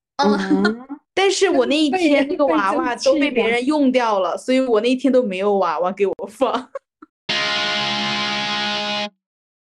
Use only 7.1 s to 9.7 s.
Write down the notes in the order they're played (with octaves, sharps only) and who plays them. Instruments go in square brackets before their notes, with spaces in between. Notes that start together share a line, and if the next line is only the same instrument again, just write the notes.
[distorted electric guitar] G#3 F4